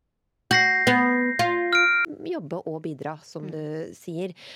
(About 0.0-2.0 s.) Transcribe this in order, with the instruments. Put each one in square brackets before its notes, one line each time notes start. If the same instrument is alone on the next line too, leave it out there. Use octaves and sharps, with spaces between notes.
[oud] F#4 [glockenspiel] G6 A#6 C7
[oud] B3
F4
[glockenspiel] F6 D7